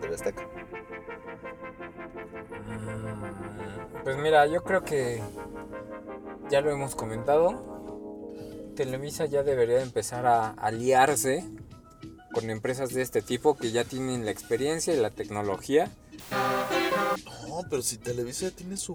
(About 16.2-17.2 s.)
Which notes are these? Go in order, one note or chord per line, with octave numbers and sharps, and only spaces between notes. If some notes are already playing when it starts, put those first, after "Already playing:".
B2 G3
C4 E4 F#4
G3 C5